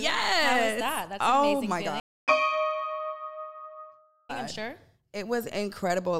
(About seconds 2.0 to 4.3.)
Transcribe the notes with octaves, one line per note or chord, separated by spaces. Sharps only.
D#5 C#6 D7 D#7